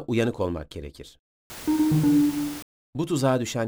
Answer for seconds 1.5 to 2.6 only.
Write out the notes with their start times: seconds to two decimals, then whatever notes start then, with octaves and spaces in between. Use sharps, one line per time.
1.67 D#4
1.79 D#4
1.91 D#3
2.03 D4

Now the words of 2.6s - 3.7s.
Bu tuzağa düşen